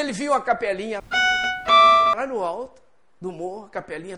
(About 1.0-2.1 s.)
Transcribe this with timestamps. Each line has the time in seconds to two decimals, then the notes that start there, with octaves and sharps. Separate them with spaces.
1.12 F#5
1.66 E5 D6